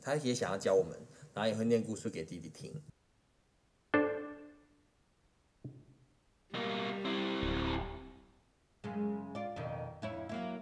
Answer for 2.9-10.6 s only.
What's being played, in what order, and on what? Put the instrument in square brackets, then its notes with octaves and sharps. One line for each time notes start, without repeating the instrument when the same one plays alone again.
[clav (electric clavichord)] D4 A4 C5
[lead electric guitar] B2 A#3 [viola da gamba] G3
[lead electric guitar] C4 E4
[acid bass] D1
[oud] F#2 C#3 G#3
F4 D5
F2 B2 D#3
F2 E4 C#5
F#3 A#3 E4